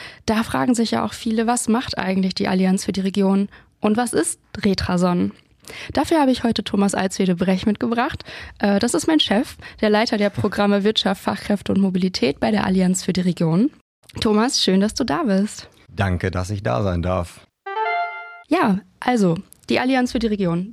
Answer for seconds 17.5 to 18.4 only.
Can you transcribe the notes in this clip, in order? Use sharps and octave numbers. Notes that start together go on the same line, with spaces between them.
G4
A4
F5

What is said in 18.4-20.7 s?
Ja, also die Allianz für die Region.